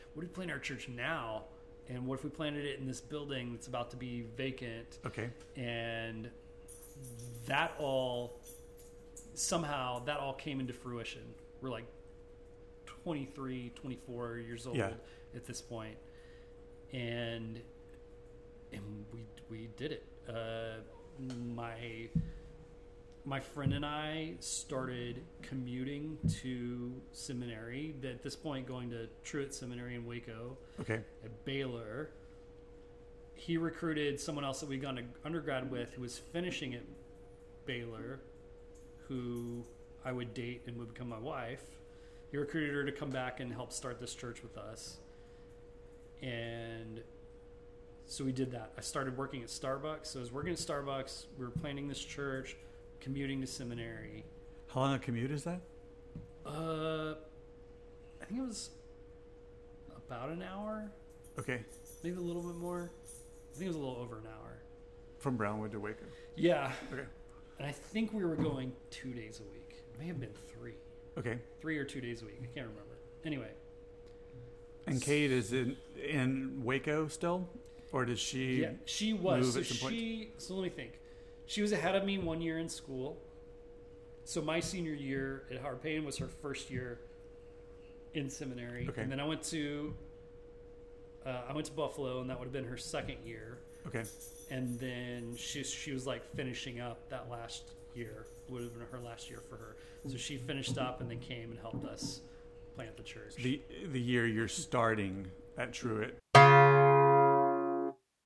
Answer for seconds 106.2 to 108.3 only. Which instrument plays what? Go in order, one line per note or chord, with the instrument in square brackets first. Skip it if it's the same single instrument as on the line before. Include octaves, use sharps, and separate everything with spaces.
[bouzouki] C#3 F4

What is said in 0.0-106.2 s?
What if we plant our church now? And what if we planted it in this building that's about to be vacant? Okay, and that all somehow that all came into fruition we're like 23 24 years old Yeah. at this point and and we we did it uh, my my friend and I started commuting to seminary. At this point, going to Truett Seminary in Waco okay, at Baylor. He recruited someone else that we'd gone to undergrad with who was finishing at Baylor, who I would date and would become my wife. He recruited her to come back and help start this church with us. And so we did that. I started working at Starbucks. So I was working at Starbucks. We were planning this church, commuting to seminary. How long a commute is that? Uh, I think it was about an hour, Okay, maybe a little bit more. I think it was a little over an hour. from Brownwood to Waco. Yeah, Okay, and I think we were going two days a week. It may have been three, okay. three or two days a week. I can't remember. Anyway, And Kate is in in Waco still, or does she? yeah, she was. move So at some point? she. So let me think. She was ahead of me one year in school. So my senior year at Howard Payne was her first year in seminary, Okay. and then I went to. Uh, I went to Buffalo, and that would have been her second year. Okay, and then she she was like finishing up that last year would have been her last year for her so she finished up and then came and helped us plant the church the the year you're starting at Truett